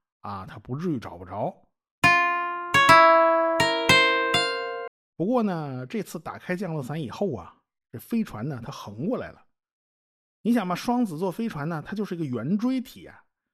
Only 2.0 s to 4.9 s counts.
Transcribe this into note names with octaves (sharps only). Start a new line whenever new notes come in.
F4
C#5
E4
A#4
C5
F5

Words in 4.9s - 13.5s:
不过呢，这次打开降落伞以后啊，这飞船呢它横过来了。你想嘛，双子座飞船呢，它就是一个圆锥体啊，